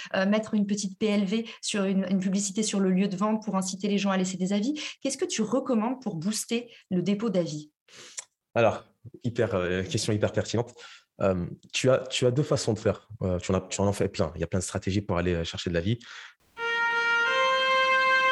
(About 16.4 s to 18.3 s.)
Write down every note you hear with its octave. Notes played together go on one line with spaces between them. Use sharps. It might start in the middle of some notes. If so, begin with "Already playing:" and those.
A#4
A#4
C5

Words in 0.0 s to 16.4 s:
mettre une petite PLV sur une, publicité sur le lieu de vente pour inciter les gens à laisser des avis? Qu'est-ce que tu recommandes pour booster le dépôt d'avis? Alors, hyper, euh, question hyper pertinente. Euh, tu, as, deux façons de faire. Euh, tu, en as, tu en fais plein. Il y a plein de stratégies pour aller chercher de l'avis.